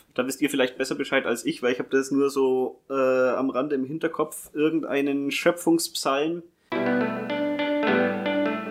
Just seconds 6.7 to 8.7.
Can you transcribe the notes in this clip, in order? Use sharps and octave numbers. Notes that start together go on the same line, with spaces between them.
B2 G3 E4
B3
A3
D4
D4
A3
A2 G3 B3
D4
A3